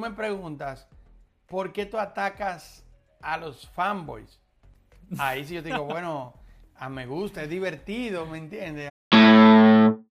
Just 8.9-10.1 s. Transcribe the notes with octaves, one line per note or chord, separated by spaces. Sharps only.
A2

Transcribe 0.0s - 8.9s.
me preguntas, ¿por qué tú atacas a los fanboys? Ahí sí yo te digo, bueno, a me gusta, es divertido, ¿me entiendes?